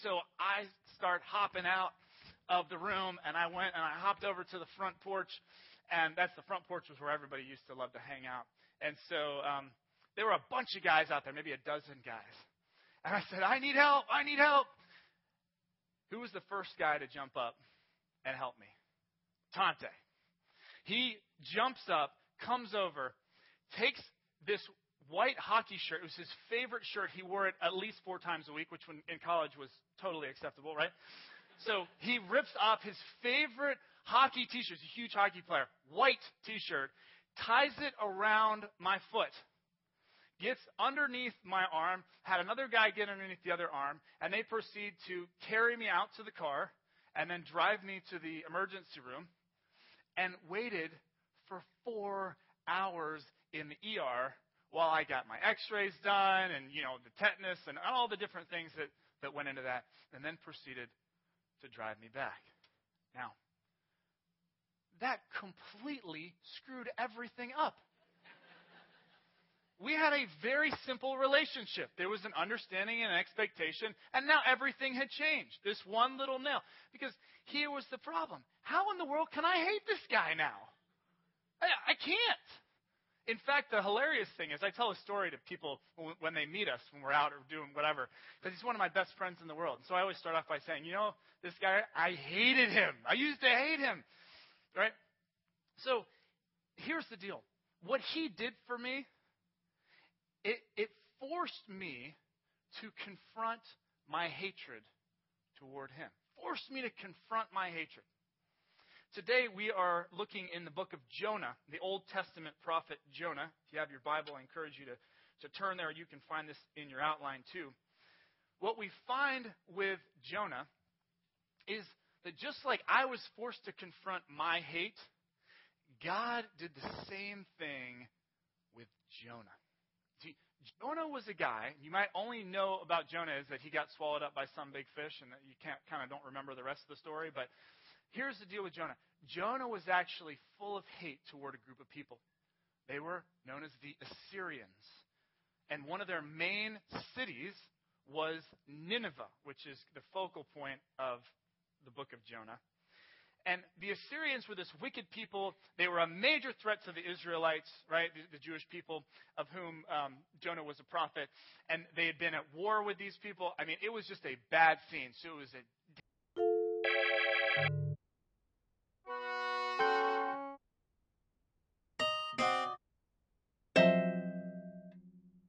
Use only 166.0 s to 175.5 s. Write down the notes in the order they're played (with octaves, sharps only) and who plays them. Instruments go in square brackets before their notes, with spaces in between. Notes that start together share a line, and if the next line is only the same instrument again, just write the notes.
[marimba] F4 A4 F5
[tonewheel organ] C#5 E5 G5
[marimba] G#2 D3
[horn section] B3 F#4 [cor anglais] B4
[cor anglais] C#4 [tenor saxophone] A4 [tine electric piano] G5 C6 G6
[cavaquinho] D#5 [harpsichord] A#5
[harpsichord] C4 [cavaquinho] F#4 D5 D#5
[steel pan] F3 F#3 C4 [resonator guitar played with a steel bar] C5 D#5 E5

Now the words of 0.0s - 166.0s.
so I start hopping out of the room and I went and I hopped over to the front porch and that's the front porch was where everybody used to love to hang out. And so um, there were a bunch of guys out there, maybe a dozen guys. And I said, I need help. I need help. Who was the first guy to jump up and help me? Tante. He jumps up, comes over, takes this white hockey shirt. It was his favorite shirt. He wore it at least four times a week, which when in college was totally acceptable, right? So he rips off his favorite hockey t-shirt. He's a huge hockey player. White t-shirt. Ties it around my foot. Gets underneath my arm. Had another guy get underneath the other arm. And they proceed to carry me out to the car and then drive me to the emergency room and waited for four hours in the ER while I got my x-rays done and, you know, the tetanus and all the different things that, that went into that, and then proceeded to drive me back. Now, that completely screwed everything up. We had a very simple relationship. There was an understanding and an expectation, and now everything had changed. This one little nail. Because here was the problem. How in the world can I hate this guy now? I, I can't. In fact, the hilarious thing is, I tell a story to people when they meet us, when we're out or doing whatever, because he's one of my best friends in the world. So I always start off by saying, you know, this guy, I hated him. I used to hate him. Right? So here's the deal. What he did for me, it, it forced me to confront my hatred toward him. Forced me to confront my hatred. Today we are looking in the book of Jonah, the Old Testament prophet Jonah. If you have your Bible, I encourage you to, to turn there. You can find this in your outline too. What we find with Jonah is that just like I was forced to confront my hate, God did the same thing with Jonah. Jonah was a guy, you might only know about Jonah is that he got swallowed up by some big fish and that you can't, kind of don't remember the rest of the story, but Here's the deal with Jonah Jonah was actually full of hate toward a group of people. They were known as the Assyrians. And one of their main cities was Nineveh, which is the focal point of the book of Jonah. And the Assyrians were this wicked people. They were a major threat to the Israelites, right? The, the Jewish people of whom um, Jonah was a prophet. And they had been at war with these people. I mean, it was just a bad scene. So it was a